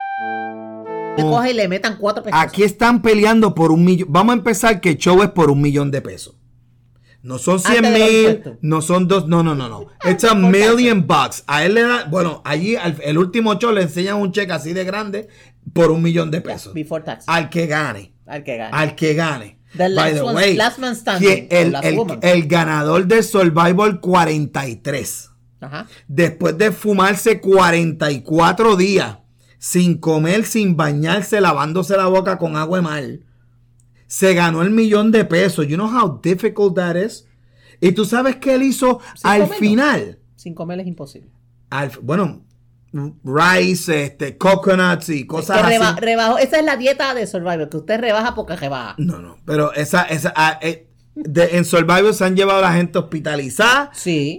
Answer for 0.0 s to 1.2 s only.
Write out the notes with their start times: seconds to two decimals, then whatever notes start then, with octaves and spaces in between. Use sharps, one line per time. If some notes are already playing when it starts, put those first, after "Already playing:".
Already playing: G5
0.17 A2 A3
0.83 E3 A3 A4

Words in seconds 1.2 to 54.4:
él coja y le metan cuatro pesos. Aquí están peleando por un millón. Vamos a empezar que el show es por un millón de pesos. No son 100 Antes de los mil, no son dos, no, no, no, no. It's a million bucks. A él le da, bueno, allí al- el último show le enseñan un cheque así de grande por un millón de pesos. Before tax. Al que gane. al que gane. al que gane. The last one- last man standing, el, o last el- woman. el ganador de Survivor 43, Ajá. después de fumarse 44 días sin comer, sin bañarse, lavándose la boca con agua de mar, se ganó el millón de pesos. You know how difficult that is? Y tú sabes qué él hizo al comer, no. final. Sin comer es imposible. Al- bueno, rice, este, coconuts y cosas Que así. reba- rebajo. Esa es la dieta de Survivor, que usted rebaja porque rebaja. No, no, pero esa, esa, ah, eh, de- en Survivor se han llevado a la gente hospitalizada, Sí.